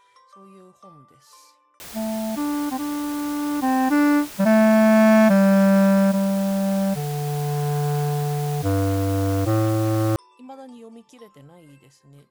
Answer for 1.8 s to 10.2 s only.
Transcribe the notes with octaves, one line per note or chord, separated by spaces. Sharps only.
A3
D4
C4
D4
C4
D4
G3
A3
G3
G3
D3
G2
A2